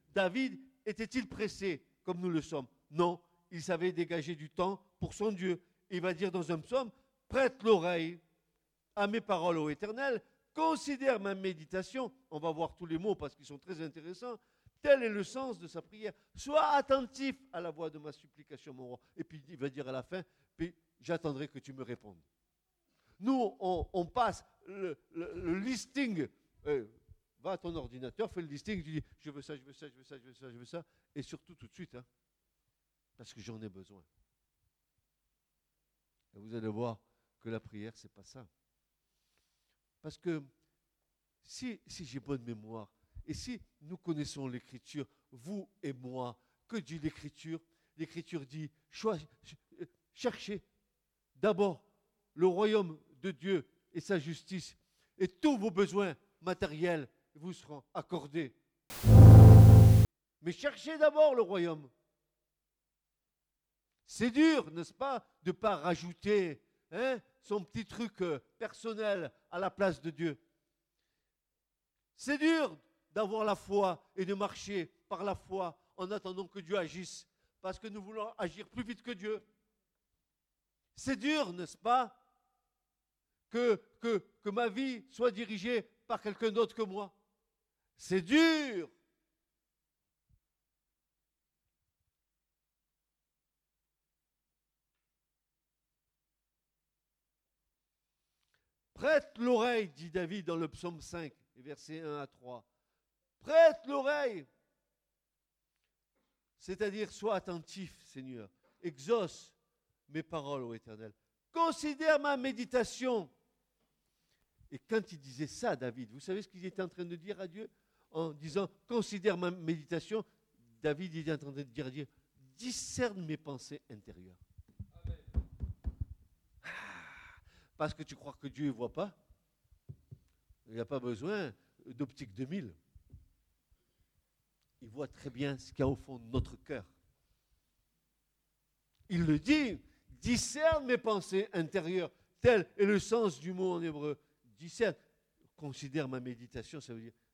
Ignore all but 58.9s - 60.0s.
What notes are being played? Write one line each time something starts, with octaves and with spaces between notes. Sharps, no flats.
A1 F2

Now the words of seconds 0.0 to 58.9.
David était-il pressé comme nous le sommes? Non, il savait dégager du temps pour son Dieu. Il va dire dans un psaume, prête l'oreille à mes paroles, ô Éternel, considère ma méditation, on va voir tous les mots parce qu'ils sont très intéressants, tel est le sens de sa prière. Sois attentif à la voix de ma supplication, mon roi. Et puis il va dire à la fin, j'attendrai que tu me répondes. Nous, on, passe le, listing. Euh, va à ton ordinateur, fais le listing, tu dis, je veux ça, je veux ça, je veux ça, je veux ça, je veux ça. Et surtout tout de suite, hein, parce que j'en ai besoin. Et vous allez voir que la prière, ce n'est pas ça. Parce que si, j'ai bonne mémoire, et si nous connaissons l'Écriture, vous et moi, que dit l'Écriture? L'Écriture dit, cherchez d'abord le royaume de Dieu et sa justice, et tous vos besoins matériels vous seront accordés.